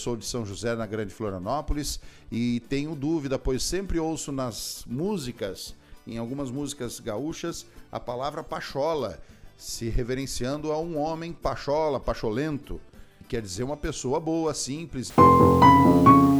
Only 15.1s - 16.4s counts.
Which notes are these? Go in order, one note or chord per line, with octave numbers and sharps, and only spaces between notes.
F1 C6
F1
C#3 B5
F2
C#3 C#6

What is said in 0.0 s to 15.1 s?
sou de São José, na Grande Florianópolis, e tenho dúvida, pois sempre ouço nas músicas, em algumas músicas gaúchas, a palavra pachola se reverenciando a um homem pachola, pacholento, quer dizer uma pessoa boa, simples,